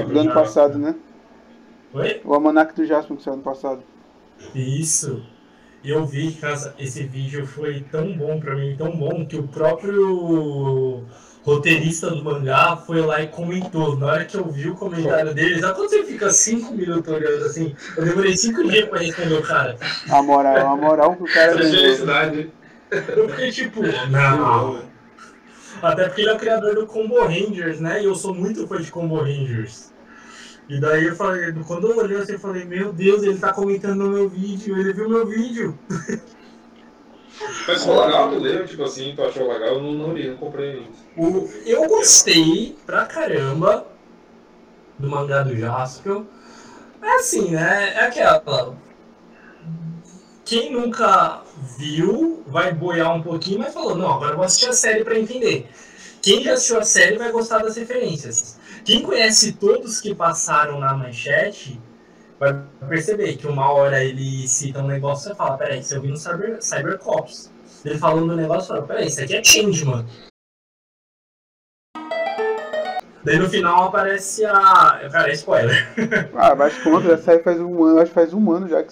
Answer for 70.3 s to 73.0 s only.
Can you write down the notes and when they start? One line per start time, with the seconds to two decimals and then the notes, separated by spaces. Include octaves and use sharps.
71.95 D#4
72.11 E5
72.26 G5
72.38 A4
72.58 D#5
72.73 D#5
72.85 F#5